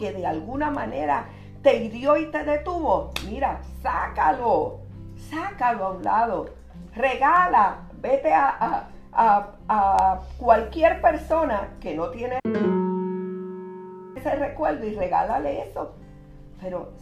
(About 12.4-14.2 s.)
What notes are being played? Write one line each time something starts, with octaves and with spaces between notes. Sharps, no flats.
A3
G#3
F#3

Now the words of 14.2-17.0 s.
ese recuerdo y regálale eso. Pero